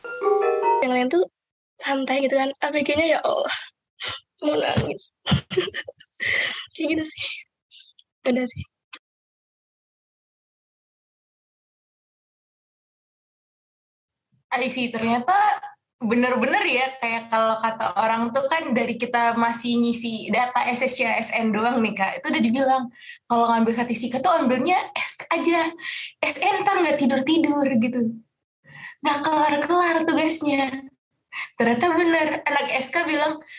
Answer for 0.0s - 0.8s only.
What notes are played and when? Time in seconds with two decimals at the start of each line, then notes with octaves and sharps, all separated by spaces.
0.04 B4
0.21 G4 G#4 G5
0.41 G4 A4 A#4 D#5 F5 F#5
0.62 F#4 C5 A#5 C#6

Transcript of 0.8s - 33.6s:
yang lain tuh santai gitu kan. APG-nya ya Allah, mau nangis. kayak gitu sih ada sih. I see, ternyata bener-bener ya kayak kalau kata orang tuh kan dari kita masih ngisi data SSCSN doang nih kak. Itu udah dibilang kalau ngambil statistika tuh ambilnya S aja. SN ntar nggak tidur-tidur gitu. Nggak kelar-kelar tugasnya. Ternyata bener. Anak SK bilang